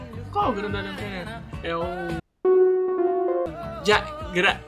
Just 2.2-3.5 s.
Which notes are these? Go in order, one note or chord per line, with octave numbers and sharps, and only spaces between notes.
F#4
F#4
F4
F#4
C5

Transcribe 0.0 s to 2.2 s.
Qual o grandalhão que é? É o...